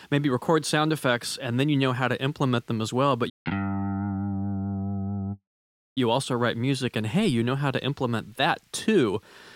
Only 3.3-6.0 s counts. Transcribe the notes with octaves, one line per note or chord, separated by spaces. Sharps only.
E2 G2